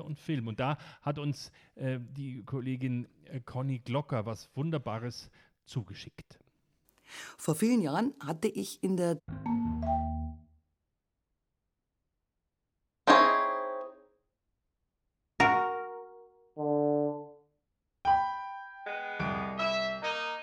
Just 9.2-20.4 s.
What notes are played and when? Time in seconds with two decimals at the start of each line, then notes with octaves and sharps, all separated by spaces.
9.28 G#1 D3 C4
9.46 A#3 A5
9.65 D#2
9.83 E5 G5
13.07 C4 D#4 E4 G#4 C#5
15.40 F#4 A#4
16.58 D3
18.05 G5 B5
18.85 G#3 B3
19.20 C2 D7
19.58 E5
20.02 A#3 D#4